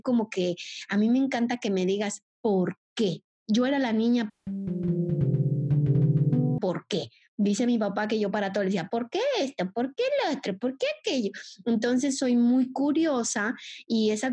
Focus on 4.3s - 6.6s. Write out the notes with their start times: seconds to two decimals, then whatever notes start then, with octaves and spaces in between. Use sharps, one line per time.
4.47 G3
4.67 F3
4.83 F3
4.88 E3
5.09 D3
5.21 C3
5.34 D3
5.71 D3
5.86 C3
5.95 E3
6.02 D3
6.17 D3
6.33 B3